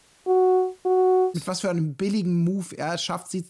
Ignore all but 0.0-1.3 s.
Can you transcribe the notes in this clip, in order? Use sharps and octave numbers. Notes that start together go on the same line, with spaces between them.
F#4
F#4